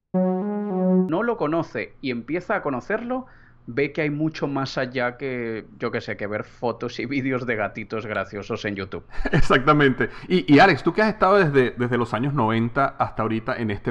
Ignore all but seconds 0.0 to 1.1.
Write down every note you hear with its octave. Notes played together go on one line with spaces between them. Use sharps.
F#3
G#3
F#3